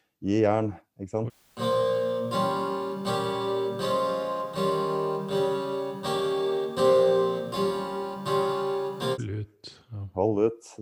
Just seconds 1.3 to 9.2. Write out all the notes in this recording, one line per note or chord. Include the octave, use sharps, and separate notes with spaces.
A#2 F3 A#3
G3 C#4 F4
A#2 G3 C#4 G4
F3 G#3 C#4 F4
D#3 G3 C#4 F4
C#3 G3 C#4
D#3 A#3 C#4 G4
A#2 F3 C4 G4
G3 C#4 F4
C#3 G3 C#4 F4
C3 F3 A#3 F4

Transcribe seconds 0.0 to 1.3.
Gi jern, ikke sant.